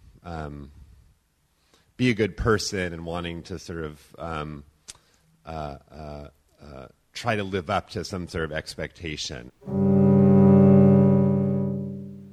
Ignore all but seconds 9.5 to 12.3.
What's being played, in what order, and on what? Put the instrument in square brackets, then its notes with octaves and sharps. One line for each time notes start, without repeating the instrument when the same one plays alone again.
[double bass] G2 C#3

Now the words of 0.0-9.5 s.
um, be a good person and wanting to sort of um, uh, uh, uh, try to live up to some sort of expectation.